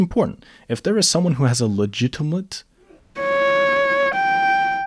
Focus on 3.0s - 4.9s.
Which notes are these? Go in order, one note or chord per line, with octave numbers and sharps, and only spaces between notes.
C#5
G5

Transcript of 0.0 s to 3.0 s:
important. If there is someone who has a legitimate